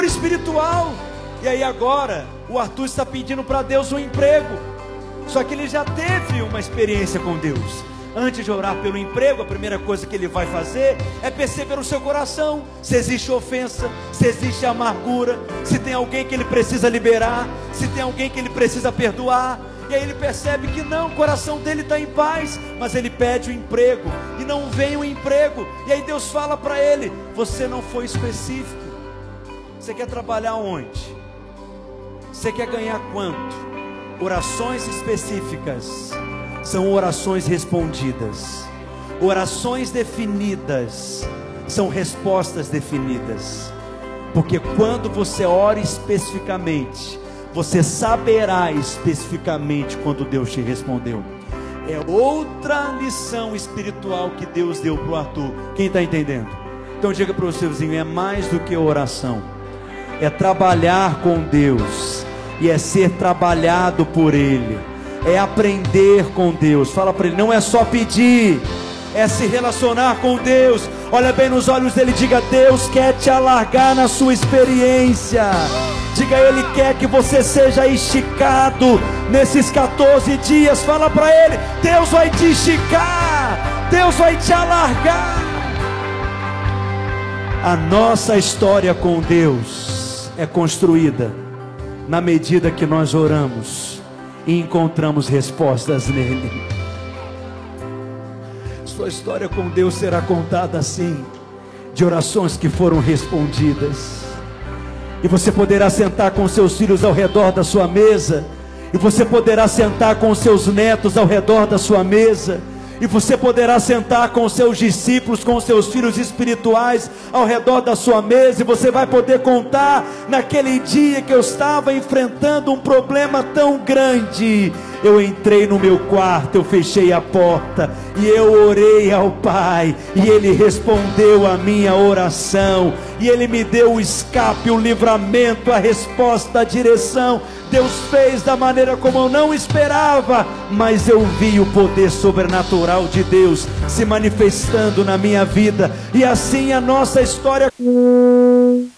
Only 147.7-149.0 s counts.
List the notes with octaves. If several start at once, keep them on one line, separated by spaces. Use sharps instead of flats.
B3